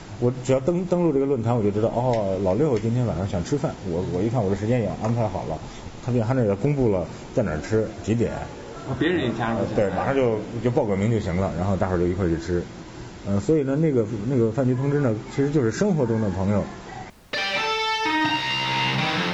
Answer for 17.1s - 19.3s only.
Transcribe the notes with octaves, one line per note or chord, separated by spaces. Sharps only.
D5 G5
A4
D#4
C2 A#5
D#3 E3
F2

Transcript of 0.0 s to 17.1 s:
我只要登登录这个论坛，我就知道哦，老六今天晚上想吃饭，我我一看我的时间也安排好了，他就他那也公布了在哪儿吃几点。别人也加入。对，马上就就报个名就行了，然后大伙儿就一块儿去吃。嗯，所以呢，那个那个饭局通知呢，其实就是生活中的朋友，